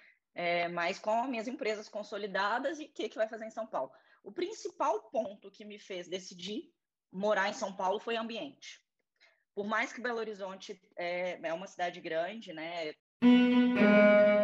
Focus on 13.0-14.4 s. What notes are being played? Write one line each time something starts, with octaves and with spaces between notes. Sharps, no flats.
B3
G#3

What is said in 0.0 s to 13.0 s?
É, mas com minhas empresas consolidadas e o que, que vai fazer em São Paulo? O principal ponto que me fez decidir morar em São Paulo foi ambiente. Por mais que Belo Horizonte é, é uma cidade grande, né?